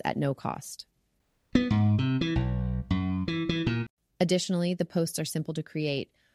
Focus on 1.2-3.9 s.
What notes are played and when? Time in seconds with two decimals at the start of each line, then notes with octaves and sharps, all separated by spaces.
1.55 B3
1.70 G#2
1.98 C3
2.21 E3
2.35 B1
2.90 F#2
3.28 E3
3.49 E3
3.67 A#2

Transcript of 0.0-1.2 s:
at no cost.